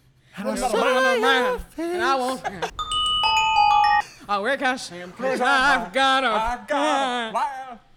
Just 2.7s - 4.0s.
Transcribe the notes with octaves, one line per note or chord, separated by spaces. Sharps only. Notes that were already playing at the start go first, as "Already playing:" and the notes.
D#6
F#7
F#7
A5
D#7
G#5
D6
A#6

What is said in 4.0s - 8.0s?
Oh, where can I see him? Cause I've got a. I got a plan.